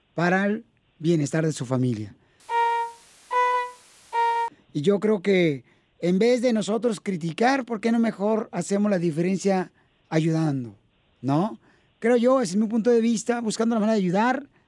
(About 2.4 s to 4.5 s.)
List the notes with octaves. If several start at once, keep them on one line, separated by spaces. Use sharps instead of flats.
A#4
B4
A#4